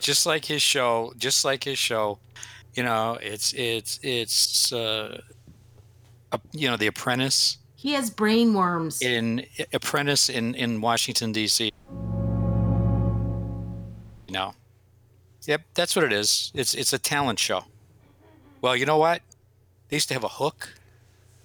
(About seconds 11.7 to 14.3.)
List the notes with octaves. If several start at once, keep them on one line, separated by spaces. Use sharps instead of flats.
B1 A2 F3 C#4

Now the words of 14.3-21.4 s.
now. Yep, that's what it is. It's it's a talent show. Well, you know what? They used to have a hook.